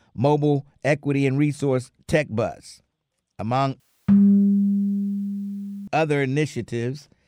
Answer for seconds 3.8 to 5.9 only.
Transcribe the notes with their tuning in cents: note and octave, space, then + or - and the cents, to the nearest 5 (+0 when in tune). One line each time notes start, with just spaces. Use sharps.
G3 +35